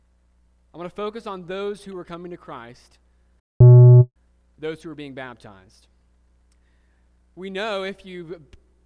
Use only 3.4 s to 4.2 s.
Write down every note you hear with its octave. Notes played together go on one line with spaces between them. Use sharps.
B2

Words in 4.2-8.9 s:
those who are being baptized. We know if you've